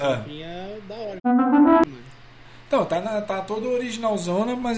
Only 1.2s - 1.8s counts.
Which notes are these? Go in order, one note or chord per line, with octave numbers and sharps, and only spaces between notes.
B3
C4
D4
E4